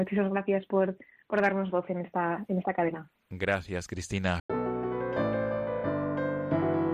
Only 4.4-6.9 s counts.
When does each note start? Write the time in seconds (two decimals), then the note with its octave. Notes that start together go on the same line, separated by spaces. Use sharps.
4.50 B1 B2 A4
4.66 F#4
4.83 F#4
4.92 B4
5.01 C5
5.13 C5
5.16 A1 A2 E3 D5
5.33 C5
5.51 D5
5.67 B4
5.84 G1 G2 D3 D5
6.17 C5
6.51 G1 G2 E3 E4
6.62 F#4
6.74 E4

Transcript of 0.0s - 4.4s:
Muchísimas gracias por, por darnos voz en esta, en esta cadena. Gracias, Cristina.